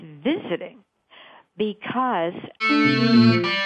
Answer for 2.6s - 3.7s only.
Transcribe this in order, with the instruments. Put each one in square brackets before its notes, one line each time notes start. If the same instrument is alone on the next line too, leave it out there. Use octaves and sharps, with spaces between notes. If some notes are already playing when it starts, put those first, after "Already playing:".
Already playing: [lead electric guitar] A3
[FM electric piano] D4
C3
A#3
A#2
F3
[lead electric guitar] G3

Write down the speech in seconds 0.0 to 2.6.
visiting because